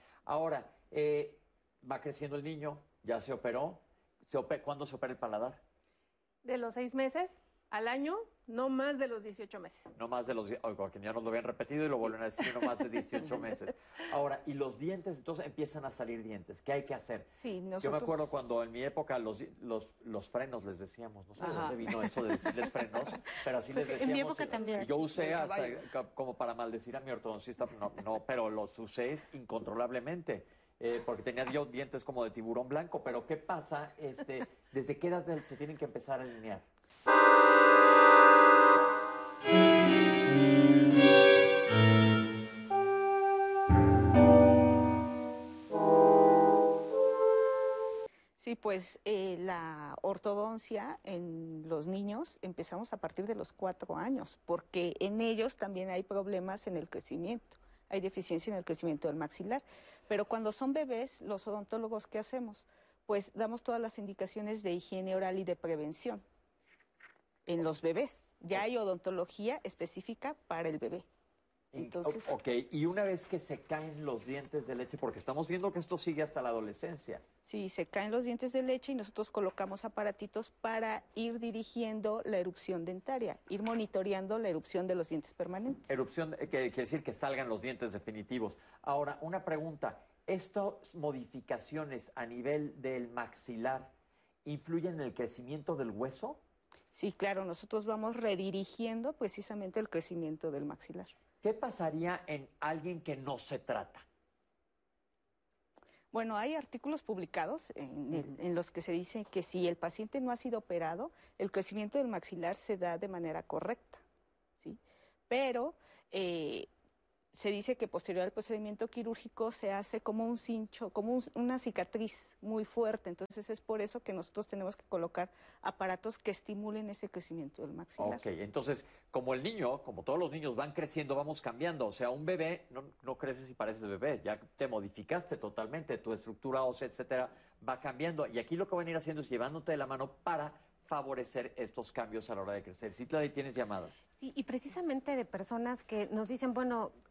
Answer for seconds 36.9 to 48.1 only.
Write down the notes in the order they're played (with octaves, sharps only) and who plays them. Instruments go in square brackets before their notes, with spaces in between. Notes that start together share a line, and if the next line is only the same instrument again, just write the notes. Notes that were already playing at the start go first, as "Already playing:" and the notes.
[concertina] D4 D#4 G4 G#4 B4 C5
[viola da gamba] F#3 E4 G#4
D#4 G4
C#3 D4
G4 B4 C#5
A2 A4 A#4
[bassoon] G4
[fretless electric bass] F2 A2 [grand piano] C3 [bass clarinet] D4
[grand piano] B3 D4 D5 [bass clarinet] D#4
[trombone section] E3 G#3 D#4 G4 G#4 B4
A4 C5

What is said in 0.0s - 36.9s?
Ahora, eh, va creciendo el niño, ya se operó. ¿Se ¿Cuándo se opera el paladar? De los seis meses al año, no más de los 18 meses. No más de los... Oigo, que ya nos lo habían repetido y lo vuelven a decir, no más de 18 meses. Ahora, y los dientes, entonces empiezan a salir dientes. ¿Qué hay que hacer? Sí, nosotros... Yo me acuerdo cuando en mi época los, los, los frenos les decíamos, no sé de dónde vino eso de decirles frenos, pero así les decíamos. En mi época también. Yo usé hasta, como para maldecir a mi ortodoncista, no, no pero los usé incontrolablemente. Eh, porque tenía yo dientes como de tiburón blanco, pero ¿qué pasa? Este, ¿Desde qué edad se tienen que empezar a alinear?